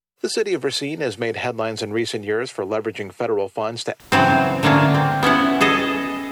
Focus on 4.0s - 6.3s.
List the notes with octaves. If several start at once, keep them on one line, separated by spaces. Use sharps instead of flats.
C#3 E3 F#3 C4
D3 A3 A#3 C#4 D4
C4
B3 C#4 E4 F#5
G#4 A4 D#5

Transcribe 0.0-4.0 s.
The city of Racine has made headlines in recent years for leveraging federal funds to